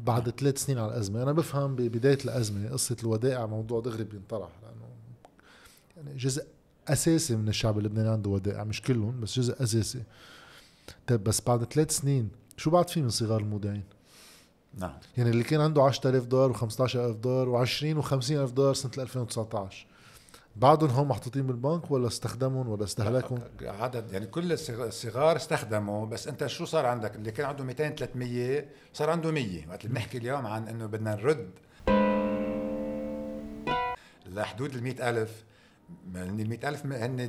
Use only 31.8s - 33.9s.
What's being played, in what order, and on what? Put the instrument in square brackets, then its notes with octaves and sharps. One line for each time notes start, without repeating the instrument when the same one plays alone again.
[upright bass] G#3 [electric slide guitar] A3 D4 D#5 [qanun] B4 [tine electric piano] C5
[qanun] B4 F5 F#5